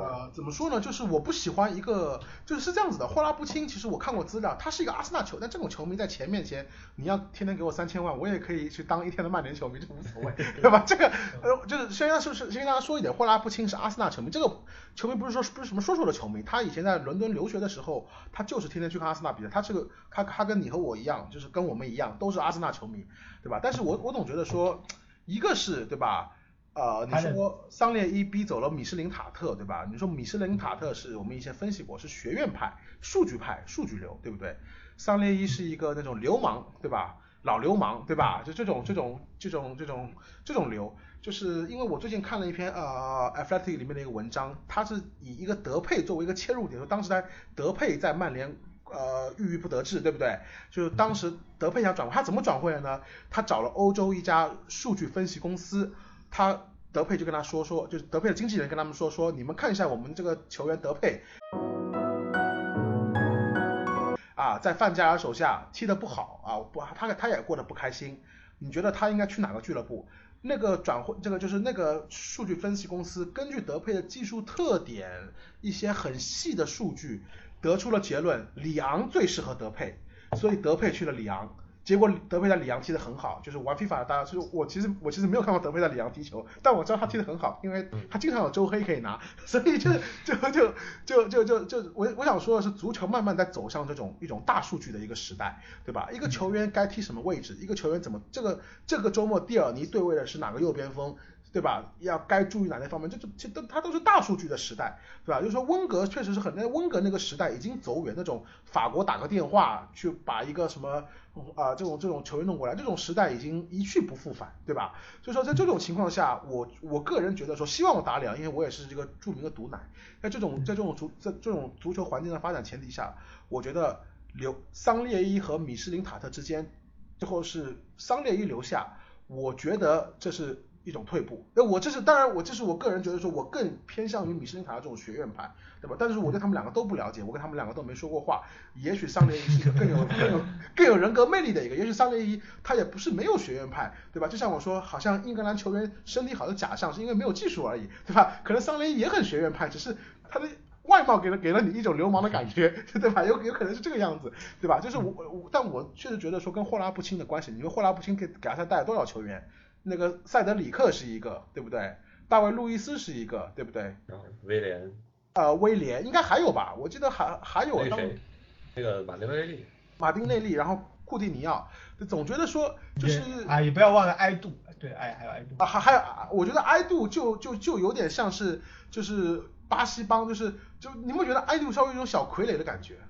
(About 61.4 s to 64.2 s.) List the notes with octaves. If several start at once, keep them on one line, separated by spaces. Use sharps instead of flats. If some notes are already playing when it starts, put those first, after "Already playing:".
Already playing: D#5 D#6
F#3 B3 E4
F#3 B3 E4 E5 E6
F#3 B3 E4 F#5 F#6
B2 F#3 A3 D#4
B2 F#3 A3 D#4 G#5 G#6
F#3 B3 E4 F#5 F#6
C#6
F#3 B3 E4 B4 B5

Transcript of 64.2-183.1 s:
啊，在范加尔手下踢得不好啊，不，他他也过得不开心。你觉得他应该去哪个俱乐部？那个转会，这个就是那个数据分析公司根据德佩的技术特点，一些很细的数据，得出了结论，里昂最适合德佩。所以德佩去了里昂，结果德佩在里昂踢得很好，就是玩 FIFA 的大家，就是我其实我其实没有看过德佩在里昂踢球，但我知道他踢得很好，因为他经常有周黑可以拿， 所以就 就就就就就就我我想说的是，足球慢慢在走向这种一种大数据的一个时代，对吧？一个球员该踢什么位置，一个球员怎么这个这个周末蒂尔尼对位的是哪个右边锋？对吧？要该注意哪些方面？这这其实都它都是大数据的时代，对吧？就是说温格确实是很，那温格那个时代已经走远，那种法国打个电话去把一个什么啊这种这种球员弄过来，这种时代已经一去不复返，对吧？所以说在这种情况下，我我个人觉得说，希望我打脸，因为我也是这个著名的毒奶，在这种在这种足在这种足球环境的发展前提下，我觉得留桑列伊和米斯林塔特之间，最后是桑列伊留下，我觉得这是。一种退步，那我这是当然，我这是我个人觉得说，我更偏向于米施林塔的这种学院派，对吧？但是我对他们两个都不了解，我跟他们两个都没说过话。也许桑列伊是一个更有更有更有人格魅力的一个，也许桑列伊他也不是没有学院派，对吧？就像我说，好像英格兰球员身体好的假象是因为没有技术而已，对吧？可能桑列伊也很学院派，只是他的外貌给了给了你一种流氓的感觉，对吧？有有可能是这个样子，对吧？就是我我，但我确实觉得说跟霍拉布钦的关系，你说霍拉布钦给给阿森带了多少球员？那个塞德里克是一个，对不对？大卫路易斯是一个，对不对？威廉。呃，威廉应该还有吧？我记得还还有。那谁？那个马丁内利。马丁内利，然后库蒂尼奥，总觉得说就是啊，也不要忘了埃杜，对，埃还有埃杜。啊，还还有，我觉得埃杜就就就有点像是就是巴西帮，就是就你会觉得埃杜稍微有种小傀儡的感觉。